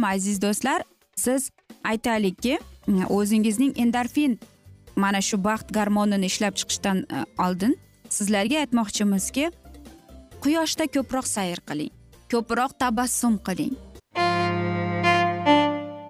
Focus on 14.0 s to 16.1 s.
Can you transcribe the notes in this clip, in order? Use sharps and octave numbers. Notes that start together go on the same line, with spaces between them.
G#2 F3 F4
F4
D4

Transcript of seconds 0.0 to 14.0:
aziz do'stlar siz aytaylikki o'zingizning endorfin mana shu baxt garmonini ishlab chiqishdan e, oldin sizlarga aytmoqchimizki quyoshda ko'proq sayr qiling ko'proq tabassum qiling